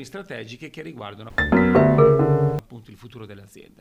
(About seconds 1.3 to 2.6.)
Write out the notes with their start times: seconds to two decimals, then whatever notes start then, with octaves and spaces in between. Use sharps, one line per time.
1.38 D2 A6
1.52 F#2 B3 B6
1.75 D2 G4 B4 E5
1.98 C#3 G#4 A#4
2.19 D3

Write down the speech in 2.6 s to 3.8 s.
appunto il futuro delle aziende.